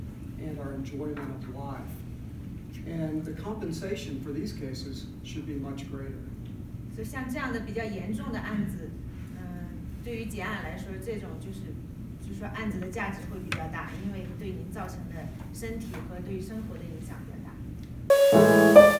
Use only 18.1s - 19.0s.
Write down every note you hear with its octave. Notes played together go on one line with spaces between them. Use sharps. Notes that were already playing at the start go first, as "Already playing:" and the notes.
Already playing: C#5
A2 E3 G#3
D5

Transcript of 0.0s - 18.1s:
and our enjoyment of life. And the compensation for these cases should be much greater. 所以像这样的比较严重的案子，嗯，对于结案来说，这种就是就是说案子的价值会比较大，因为对您造成的身体和对于生活的影响比较大。